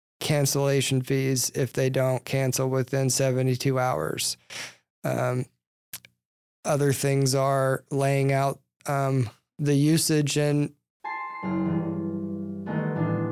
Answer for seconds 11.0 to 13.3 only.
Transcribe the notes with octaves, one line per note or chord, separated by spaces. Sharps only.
G#5 A5 C6 C7
C7
F#1 G#4 F6
G2 E3
D#3 G#3 A3 B3
A2 E3 G#3 A3 D4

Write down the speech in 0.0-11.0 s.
cancellation fees if they don't cancel within 72 hours. Um, other things are laying out um, the usage and